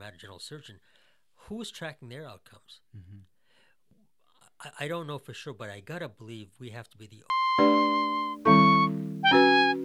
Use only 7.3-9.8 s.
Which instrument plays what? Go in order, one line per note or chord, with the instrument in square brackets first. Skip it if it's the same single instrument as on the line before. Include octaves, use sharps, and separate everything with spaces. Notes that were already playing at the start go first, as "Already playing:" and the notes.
Already playing: [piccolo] C6
[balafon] A3 D4 G4 B4 D5
[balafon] D#3 G3 C4 E4 A4 [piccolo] C#6
[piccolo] G5
[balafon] C#4 F#4 B4 [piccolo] G#5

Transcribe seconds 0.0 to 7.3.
matter, general surgeon, who is tracking their outcomes? I, I don't know for sure, but I gotta believe we have to be the